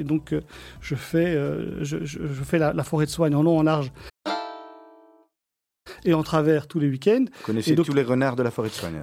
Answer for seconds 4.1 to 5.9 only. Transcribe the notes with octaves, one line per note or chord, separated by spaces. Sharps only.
D#4 E4 G4 A4 F5